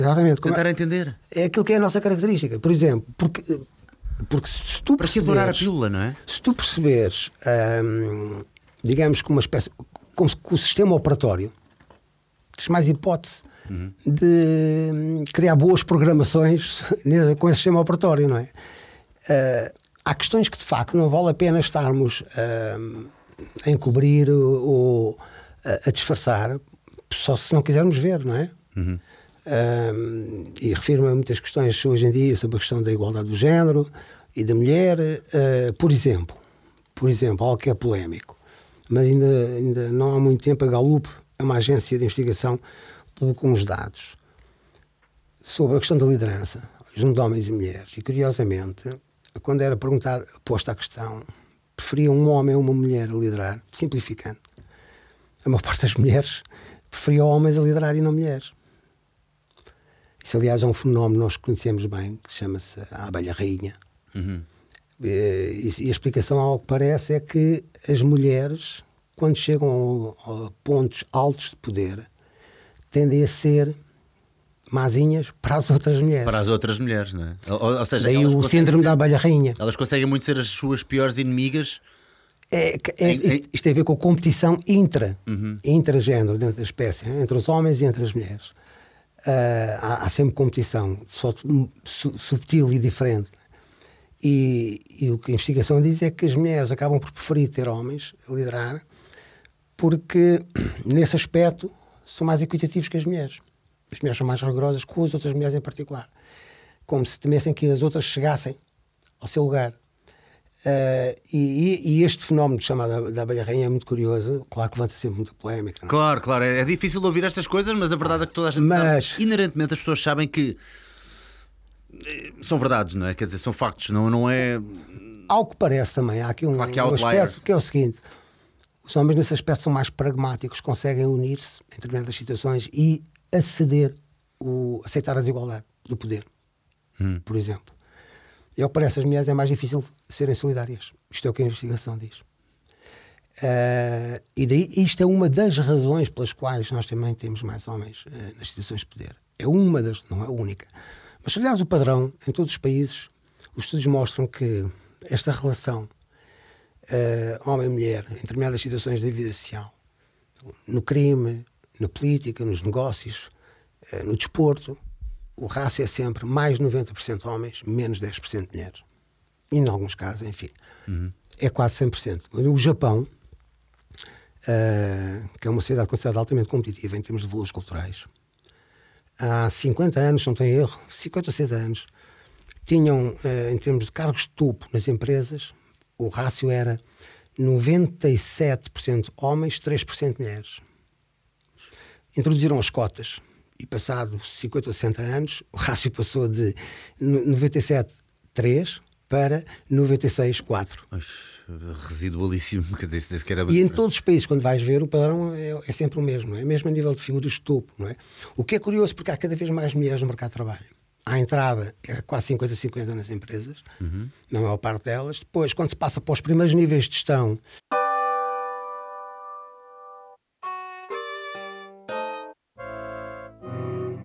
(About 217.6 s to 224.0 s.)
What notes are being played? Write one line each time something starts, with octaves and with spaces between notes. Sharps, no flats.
B4 D5 G5
F#4 C#6
G4 A#4 D5
G3
A3 D#4 C5 D#5
A1 E4 C5 C#5 F5
G2 B2 E3 C4 F#4 D#5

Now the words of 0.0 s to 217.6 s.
Exatamente. Tentar é... entender. É aquilo que é a nossa característica. Por exemplo, porque, porque se tu Para que adorar a pílula, não é? Se tu perceberes, hum, digamos que uma espécie, como se, o sistema operatório, tens mais hipótese uhum. de hum, criar boas programações com esse sistema operatório, não é? Uh, há questões que de facto não vale a pena estarmos. Uh, a encobrir ou a, a disfarçar, só se não quisermos ver, não é? Uhum. Um, e refiro-me a muitas questões hoje em dia sobre a questão da igualdade do género e da mulher. Uh, por exemplo, por exemplo, algo que é polémico, mas ainda, ainda não há muito tempo a Gallup, é uma agência de investigação, publicou uns dados sobre a questão da liderança junto de homens e mulheres. E curiosamente, quando era perguntada, posta a questão, preferia um homem ou uma mulher a liderar, simplificando, a maior parte das mulheres preferia homens a liderar e não mulheres. Isso, aliás, é um fenómeno que nós conhecemos bem, que chama-se a abelha rainha. Uhum. Eh, e, a explicação, ao que parece, é que as mulheres, quando chegam a, a pontos altos de poder, tendem a ser mazinhas para as outras mulheres. Para as outras mulheres, não é? Ou, ou seja, Daí o síndrome da abelha rainha. Elas conseguem muito ser as suas piores inimigas. É, é, isto tem a ver com a competição intra, uhum. intragénero dentro da espécie, entre os homens e entre as mulheres. Uh, há, há, sempre competição, só subtil e diferente. E, e, o que a investigação diz é que as mulheres acabam por preferir ter homens a liderar porque, nesse aspecto, são mais equitativos que as mulheres. As mulheres são mais rigorosas com as outras mulheres em particular. Como se temessem que as outras chegassem ao seu lugar. Uh, e, e, este fenómeno chamado da abelha rainha é muito curioso, claro que levanta sempre muita polémica. É? Claro, claro, é, é, difícil ouvir estas coisas, mas a verdade é que toda a gente mas... sabe. Inerentemente as pessoas sabem que eh, são verdades, não é? Quer dizer, são factos, não, não é. Ao que parece também, há aqui um, claro um aspecto que é o seguinte: os homens nesse aspecto são mais pragmáticos, conseguem unir-se em determinadas situações e aceder, o, aceitar a desigualdade do poder, hum. por exemplo. E ao que parece, as mulheres é mais difícil serem solidárias. Isto é o que a investigação diz. Uh, e daí, isto é uma das razões pelas quais nós também temos mais homens uh, nas situações de poder. É uma das, não é a única. Mas, aliás, o padrão em todos os países, os estudos mostram que esta relação uh, homem-mulher em determinadas situações da vida social, no crime, na política, nos negócios, no desporto, o rácio é sempre mais 90% homens, menos 10% mulheres. E em alguns casos, enfim, uhum. é quase 100%. O Japão, uh, que é uma sociedade considerada altamente competitiva em termos de valores culturais, há 50 anos, não tem erro, 50 ou 60 anos, tinham, uh, em termos de cargos de topo nas empresas, o rácio era 97% homens, 3% mulheres. Introduziram as cotas e passado 50 ou 60 anos, o rácio passou de 97,3 para 96,4. Residualíssimo, quer dizer, que era... E em todos os países, quando vais ver, o padrão é, é sempre o mesmo, não é? Mesmo a nível de figuras de topo, não é? O que é curioso, porque há cada vez mais mulheres no mercado de trabalho. À entrada é quase 50-50 nas empresas, uhum. na maior parte delas. Depois, quando se passa para os primeiros níveis de gestão,